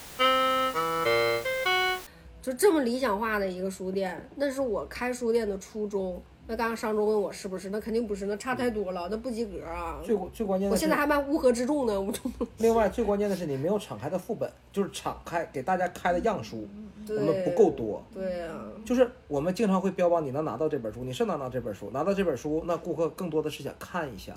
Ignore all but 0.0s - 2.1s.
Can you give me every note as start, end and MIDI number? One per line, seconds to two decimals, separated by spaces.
0.20 0.69 60
0.75 1.03 52
1.05 1.38 46
1.45 1.65 72
1.65 1.94 66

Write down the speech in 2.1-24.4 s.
就这么理想化的一个书店，那是我开书店的初衷。那刚刚上周问我是不是，那肯定不是，那差太多了，那不及格啊！最最关键的是，我现在还卖乌合之众呢，我另外最关键的是你没有敞开的副本，就是敞开给大家开的样书，我们不够多。对啊，就是我们经常会标榜你能拿到这本书，你是能拿到这本书，拿到这本书，那顾客更多的是想看一下。